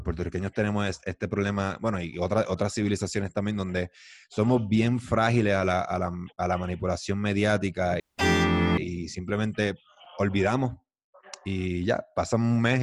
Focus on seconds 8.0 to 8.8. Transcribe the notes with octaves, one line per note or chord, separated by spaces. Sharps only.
F2 E3 A3 D4 G4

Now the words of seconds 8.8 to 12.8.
y simplemente olvidamos y ya, pasamos un mes